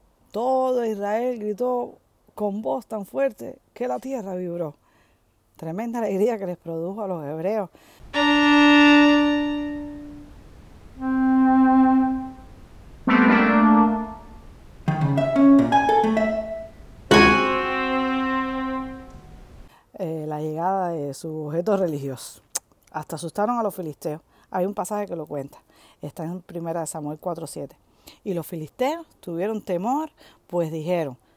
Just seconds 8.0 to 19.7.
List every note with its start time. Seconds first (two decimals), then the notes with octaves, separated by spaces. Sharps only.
8.14 D4 A#5
10.98 C4
13.07 G3 A3 B3 C4
13.27 A3 A#3 D4
14.88 D#3
15.01 C#3
15.17 E5
15.36 C#4
15.59 A#2
15.72 G#5
15.89 A4
16.03 A3
16.17 E5
17.11 C#2 C4 F#4 G#5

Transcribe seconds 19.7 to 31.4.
eh, la llegada de su objeto religioso. Hasta asustaron a los filisteos. Hay un pasaje que lo cuenta. Está en 1 Samuel 4.7. Y los filisteos tuvieron temor, pues dijeron,